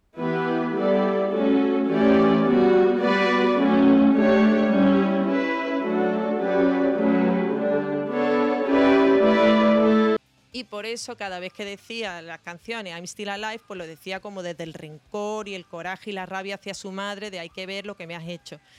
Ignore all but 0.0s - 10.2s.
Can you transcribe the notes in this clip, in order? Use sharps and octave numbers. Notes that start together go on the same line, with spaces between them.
E3 B3 E4 G4 B4
G3 B3 E4 A4 D5
A3 C#4 F#4 A4
E3 A3 C#4 G4 D5
G3 B3 F#4
G3 B3 F#4 B4 D5
F#3 A3 C#4
A3 D4 G4 C#5
G3 C#4 E4
C#4 E4 B4
F#3 A3 D4 F#4 A4
F#3 C#4 G4 B4 D5
F#3 A3 C#4 G4 B4
D3 G3 D4
B3 D4 A4 C#5
C#4 E4 G4 B4 D5
A3 E4 B4 D5
A3 E4 A4